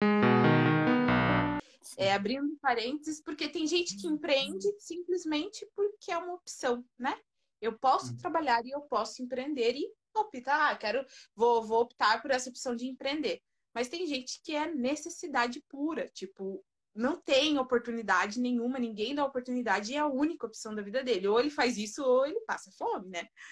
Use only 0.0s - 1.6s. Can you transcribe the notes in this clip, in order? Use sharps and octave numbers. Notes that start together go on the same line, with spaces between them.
G#3
B2
D#3
D#3
B3
B1
D4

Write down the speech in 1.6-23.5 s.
É, abrindo parênteses, porque tem gente que empreende simplesmente porque é uma opção, né? Eu posso uhum. trabalhar e eu posso empreender e optar, ah, quero, vou, vou optar por essa opção de empreender. Mas tem gente que é necessidade pura, tipo, não tem oportunidade nenhuma, ninguém dá oportunidade e é a única opção da vida dele. Ou ele faz isso ou ele passa fome, né?